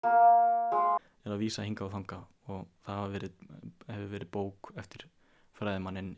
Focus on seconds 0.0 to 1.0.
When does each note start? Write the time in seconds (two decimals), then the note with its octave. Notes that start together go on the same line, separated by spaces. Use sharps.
0.03 A#3
0.72 G#3